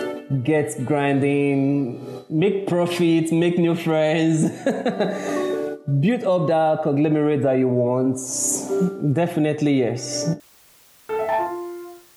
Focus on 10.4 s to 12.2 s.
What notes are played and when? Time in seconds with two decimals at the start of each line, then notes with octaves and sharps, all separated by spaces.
11.09 A4
11.19 E5
11.29 A5
11.38 F4